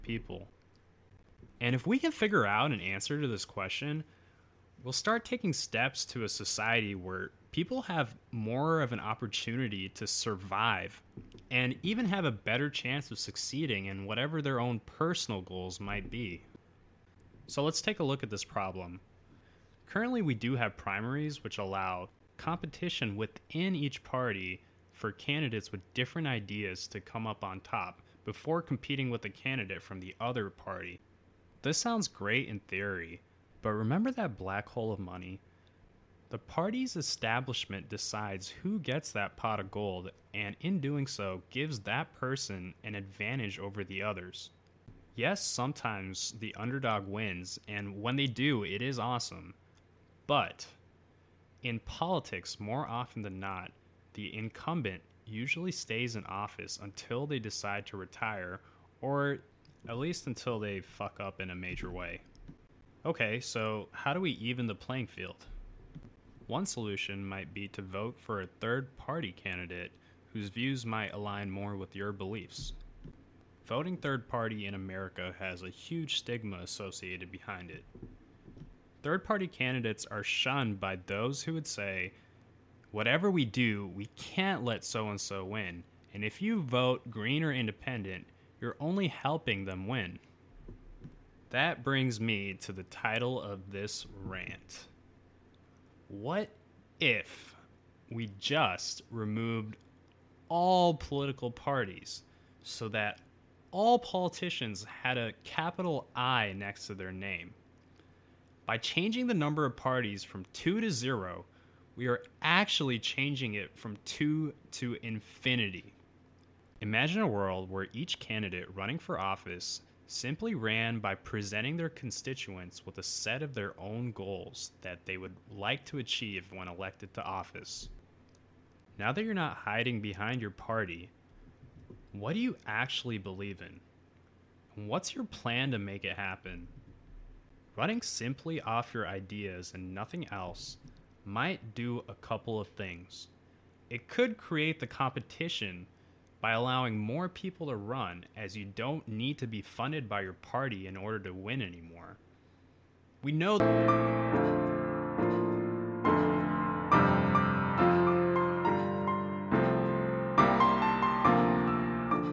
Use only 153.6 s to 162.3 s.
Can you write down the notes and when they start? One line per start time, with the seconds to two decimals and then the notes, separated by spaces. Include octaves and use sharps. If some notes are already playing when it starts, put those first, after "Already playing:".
Already playing: A#1 A#2 A3 C4 E4
153.88 D6
154.32 F2 D3 A3 C4 F4
155.18 A2 F3 A#3 D4 F4
156.04 F1 F2 D3 A3 C6
156.92 G1 F2 C3 G3 D6
157.35 D6
157.78 F2 C3 F3 C4 F4 E6
158.07 D6
158.36 C6
158.64 G2 D3 G3 D4 F4 A#5
159.07 C6
159.52 C2 C3 F3 A3 C4
160.38 C2 C3 G3 A#3 D6
160.60 C6
160.82 A5
161.02 C6
161.25 D2 C3 F3 A#3 D6
161.68 E6
162.11 D3 F3 D6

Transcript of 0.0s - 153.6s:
people? And if we can figure out an answer to this question, we'll start taking steps to a society where people have more of an opportunity to survive and even have a better chance of succeeding in whatever their own personal goals might be. So let's take a look at this problem. Currently, we do have primaries which allow competition within each party for candidates with different ideas to come up on top before competing with a candidate from the other party. This sounds great in theory, but remember that black hole of money? The party's establishment decides who gets that pot of gold, and in doing so, gives that person an advantage over the others. Yes, sometimes the underdog wins, and when they do, it is awesome. But in politics, more often than not, the incumbent usually stays in office until they decide to retire, or at least until they fuck up in a major way. Okay, so how do we even the playing field? One solution might be to vote for a third party candidate whose views might align more with your beliefs. Voting third party in America has a huge stigma associated behind it. Third party candidates are shunned by those who would say, whatever we do, we can't let so and so win, and if you vote green or independent, you're only helping them win. That brings me to the title of this rant. What if we just removed all political parties so that all politicians had a capital I next to their name? By changing the number of parties from 2 to 0, we are actually changing it from 2 to infinity. Imagine a world where each candidate running for office simply ran by presenting their constituents with a set of their own goals that they would like to achieve when elected to office. Now that you're not hiding behind your party, what do you actually believe in? What's your plan to make it happen? Running simply off your ideas and nothing else might do a couple of things. It could create the competition by allowing more people to run, as you don't need to be funded by your party in order to win anymore. We know